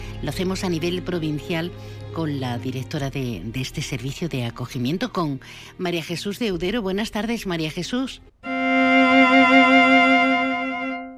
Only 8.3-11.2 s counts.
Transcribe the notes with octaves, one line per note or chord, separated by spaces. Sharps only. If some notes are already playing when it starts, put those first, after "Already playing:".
C4 F5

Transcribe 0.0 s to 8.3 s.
Lo hacemos a nivel provincial con la directora de, de este servicio de acogimiento, con María Jesús de Eudero. Buenas tardes, María Jesús.